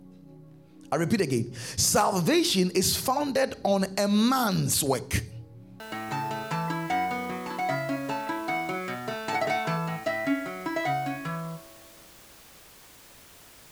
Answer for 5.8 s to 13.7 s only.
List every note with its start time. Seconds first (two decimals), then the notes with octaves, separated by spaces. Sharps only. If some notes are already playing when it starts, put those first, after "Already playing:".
Already playing: A3
5.92 A2
6.11 C#3 A5
6.31 A3
6.51 E3 A5
6.70 E4
6.90 F#2 F#5
7.11 B3
7.29 F#3
7.46 E4 A5
7.58 F#5
7.69 C#3 E5
7.89 C#4
8.09 A3 A5
8.29 E4
8.48 E2 F#5
8.69 F#3
8.88 B2
9.08 A3
9.28 A2 A5
9.34 F#5
9.41 E5
9.47 A3 F#5
9.67 E3 A5
9.87 A2
10.06 A2 E5
10.27 C#4
10.46 F#3
10.66 E4
10.76 E5
10.85 C#3 F#5
11.06 C#4
11.25 E3